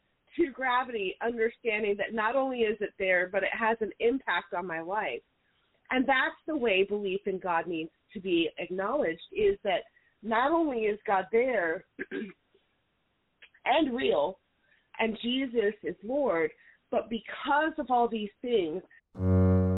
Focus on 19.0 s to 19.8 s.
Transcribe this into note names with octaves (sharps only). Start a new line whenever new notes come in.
F#2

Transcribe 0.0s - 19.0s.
to gravity, understanding that not only is it there, but it has an impact on my life. And that's the way belief in God needs to be acknowledged is that not only is God there and real and Jesus is Lord, but because of all these things,